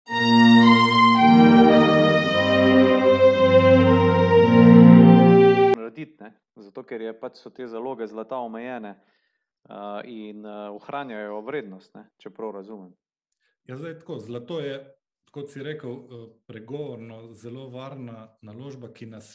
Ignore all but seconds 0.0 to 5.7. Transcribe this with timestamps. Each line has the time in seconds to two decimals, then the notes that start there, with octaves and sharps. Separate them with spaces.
0.12 A#2 A#3 A#5
0.66 C6
1.19 F2 D#3 G3 A#3 G5
1.73 D#5
2.25 G2 G3 C4
2.79 C5
3.32 G2 F3 C4
3.85 A#4
4.38 A#2 F3 C4
4.91 G4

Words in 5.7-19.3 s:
narediti, ne, zato ker je pač so te zaloge zlata omejene uh, in uh, ohranjajo vrednost, ne, če prav razumem. Ja, zdaj tako, zlato je kot si rekel, eh, pregovorno zelo varna naložba, ki nas